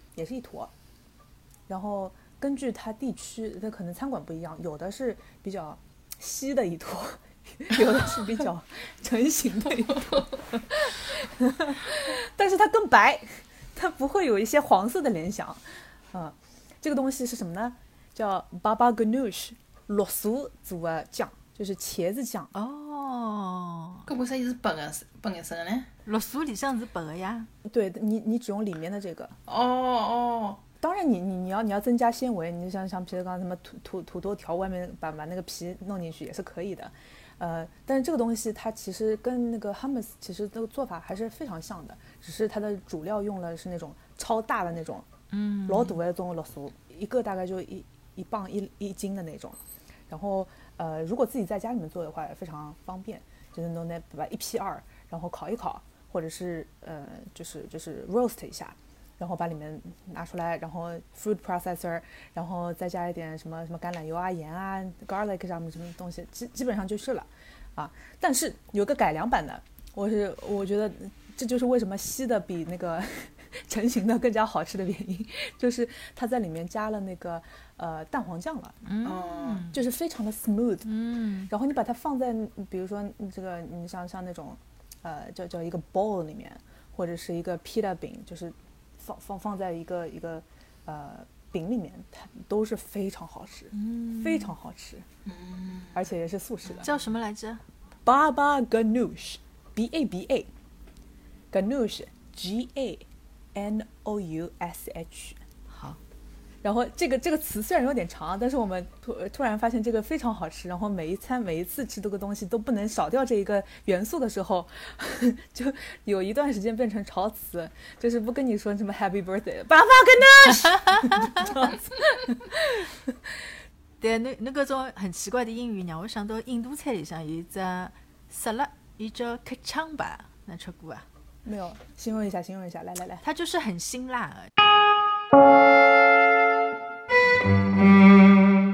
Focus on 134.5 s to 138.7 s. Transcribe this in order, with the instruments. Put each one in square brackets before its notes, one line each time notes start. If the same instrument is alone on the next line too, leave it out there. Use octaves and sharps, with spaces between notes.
[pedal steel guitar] G#4
[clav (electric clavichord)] C#4 [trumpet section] A4 F5
[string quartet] B4
G2
G3